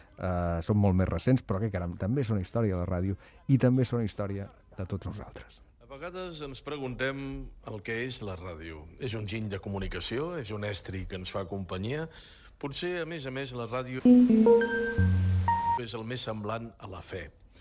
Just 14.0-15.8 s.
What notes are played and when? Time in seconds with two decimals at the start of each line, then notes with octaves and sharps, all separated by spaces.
14.05 B3
14.29 A3
14.46 A#4
14.61 G6
14.98 F#2
15.48 A#5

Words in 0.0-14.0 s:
eh, són molt més recents, però que, caram, també són història de la ràdio i també són història de tots nosaltres. A vegades ens preguntem el que és la ràdio. És un giny de comunicació, és un estri que ens fa companyia. Potser, a més a més, la ràdio